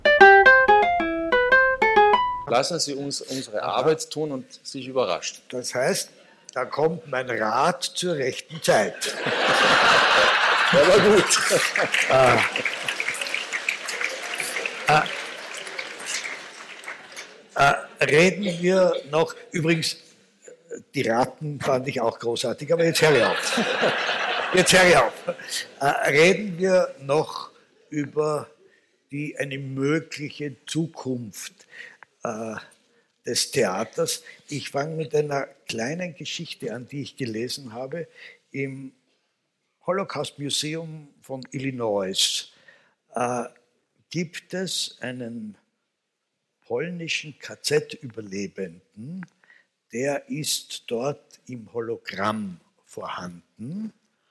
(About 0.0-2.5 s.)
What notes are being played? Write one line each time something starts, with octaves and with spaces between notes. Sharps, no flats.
D5
G4
C5
G#4
F5
E4
B4
C5
A4
G#4
B5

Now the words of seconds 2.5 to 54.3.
lassen Sie uns unsere Aha. Arbeit tun und sich überraschen. Das heißt, da kommt mein Rat zur rechten Zeit. Aber gut. ah. Ah. Ah. reden wir noch, übrigens, die Raten fand ich auch großartig, aber jetzt höre ich auf. Jetzt höre ich auf. Äh, reden wir noch über die, eine mögliche Zukunft äh, des Theaters. Ich fange mit einer kleinen Geschichte an, die ich gelesen habe im Holocaust Museum von Illinois. Äh, gibt es einen polnischen KZ-Überlebenden, der ist dort im Hologramm vorhanden